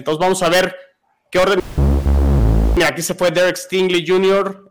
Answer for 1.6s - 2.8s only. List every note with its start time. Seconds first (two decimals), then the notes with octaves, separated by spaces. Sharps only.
1.78 C#2
2.06 C#2
2.39 A1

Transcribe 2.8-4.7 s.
Mira, aquí se fue Derek Stingley Jr.